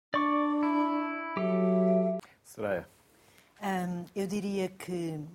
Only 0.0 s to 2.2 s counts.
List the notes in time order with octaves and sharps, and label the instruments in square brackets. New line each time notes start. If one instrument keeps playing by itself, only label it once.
[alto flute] D4 [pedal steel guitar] D5 C#6 D6
[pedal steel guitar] E4
[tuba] F#3 [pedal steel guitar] G4 A4 [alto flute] E5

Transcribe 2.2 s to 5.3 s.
Soraya. Um, eu diria que,